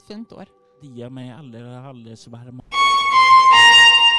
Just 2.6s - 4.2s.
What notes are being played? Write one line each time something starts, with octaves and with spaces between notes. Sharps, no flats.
C#6
C6
A#5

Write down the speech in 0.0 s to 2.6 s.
fint år. Gör mig alldeles, alldeles varm